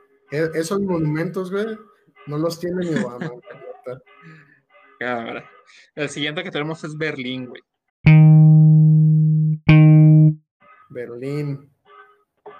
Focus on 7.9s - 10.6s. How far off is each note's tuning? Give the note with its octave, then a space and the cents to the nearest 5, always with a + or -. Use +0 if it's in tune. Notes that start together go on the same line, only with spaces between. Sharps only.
D#3 +0
D#3 -10